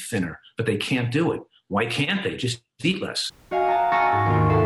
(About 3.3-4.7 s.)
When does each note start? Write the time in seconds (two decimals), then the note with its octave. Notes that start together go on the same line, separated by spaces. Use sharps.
3.51 F#4 D#5 F5 G#5
3.68 A5 A#5
3.92 G#5 C#6 E6 F6 A6 A#6
4.12 G#2 F#4
4.26 D#2 B2 F4
4.49 A4 E5 C7 E7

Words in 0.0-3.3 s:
thinner, but they can't do it. Why can't they? Just eat less